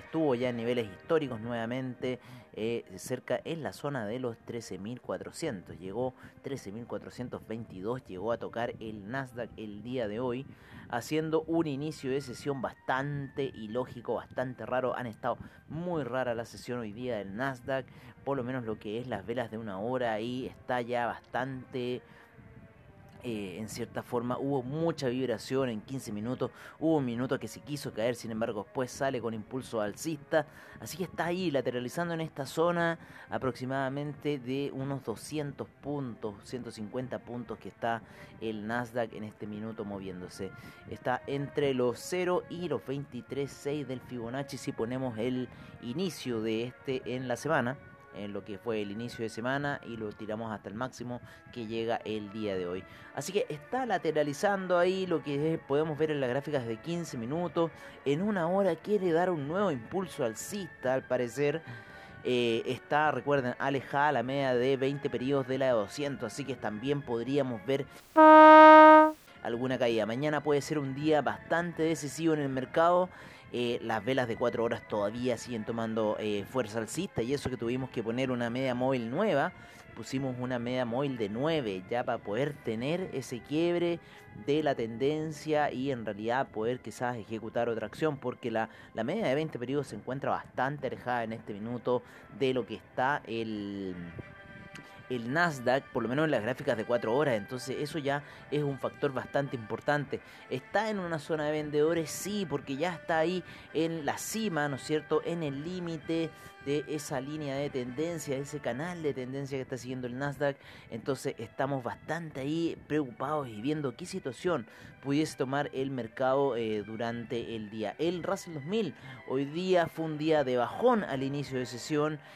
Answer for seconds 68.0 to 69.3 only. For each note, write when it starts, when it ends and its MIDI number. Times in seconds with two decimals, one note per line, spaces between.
68.18 69.08 63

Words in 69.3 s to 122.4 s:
alguna caída. Mañana puede ser un día bastante decisivo en el mercado eh, las velas de 4 horas todavía siguen tomando eh, fuerza alcista y eso que tuvimos que poner una media móvil nueva, pusimos una media móvil de 9 ya para poder tener ese quiebre de la tendencia y en realidad poder quizás ejecutar otra acción porque la, la media de 20 periodos se encuentra bastante alejada en este minuto de lo que está el el Nasdaq, por lo menos en las gráficas de 4 horas. Entonces eso ya es un factor bastante importante. ¿Está en una zona de vendedores? Sí, porque ya está ahí en la cima, ¿no es cierto? En el límite de esa línea de tendencia, ese canal de tendencia que está siguiendo el Nasdaq. Entonces estamos bastante ahí preocupados y viendo qué situación pudiese tomar el mercado eh, durante el día. El Russell 2000 hoy día fue un día de bajón al inicio de sesión